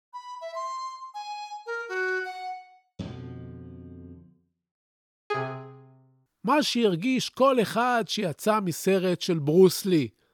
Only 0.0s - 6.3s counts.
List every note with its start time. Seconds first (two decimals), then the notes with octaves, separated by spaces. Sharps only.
0.13 B5
0.41 E5
0.55 C6
1.14 G#5
1.66 A#4
1.89 F#4
2.25 F#5
2.99 F2 B2 D3 F3
5.30 C3 G#4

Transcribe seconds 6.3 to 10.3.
מה שהרגיש כל אחד שיצא מסרט של ברוס לי,